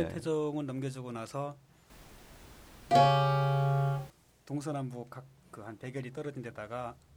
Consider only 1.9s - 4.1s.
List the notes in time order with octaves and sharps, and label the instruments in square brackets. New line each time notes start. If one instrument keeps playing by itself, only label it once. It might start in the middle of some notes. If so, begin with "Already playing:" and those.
[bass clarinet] C#3 [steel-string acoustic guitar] C#4 G4 [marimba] F5